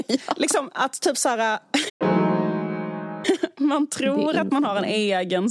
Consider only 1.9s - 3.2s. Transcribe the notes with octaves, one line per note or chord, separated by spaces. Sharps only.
E3 F#3 G#3 A3 D#4 C5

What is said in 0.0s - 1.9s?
ja. liksom att typ så här,